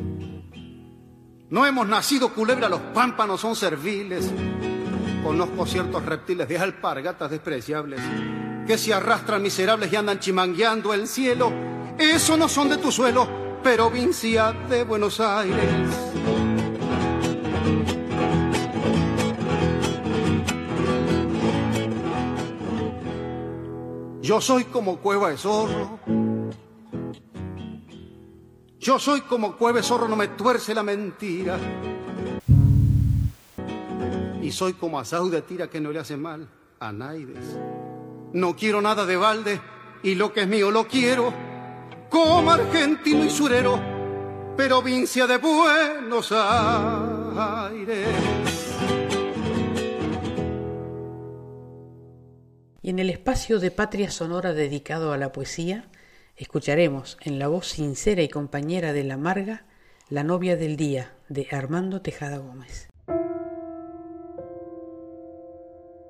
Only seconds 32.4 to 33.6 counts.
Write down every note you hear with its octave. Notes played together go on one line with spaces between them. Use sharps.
D#1 B1 G#2 C#3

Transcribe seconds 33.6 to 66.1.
Y soy como asau de tira que no le hace mal a Naides. No quiero nada de balde y lo que es mío lo quiero como argentino y surero, provincia de Buenos Aires. Y en el espacio de Patria Sonora dedicado a la poesía, escucharemos en la voz sincera y compañera de la Marga, La novia del día, de Armando Tejada Gómez.